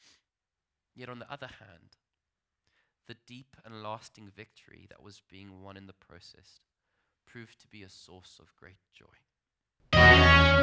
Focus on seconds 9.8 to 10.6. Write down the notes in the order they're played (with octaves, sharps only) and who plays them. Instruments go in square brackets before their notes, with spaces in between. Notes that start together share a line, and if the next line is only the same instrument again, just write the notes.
[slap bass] E2 D#3 [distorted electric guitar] F#4 D#5
[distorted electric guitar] C#4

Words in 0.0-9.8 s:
Yet, on the other hand, the deep and lasting victory that was being won in the process proved to be a source of great joy.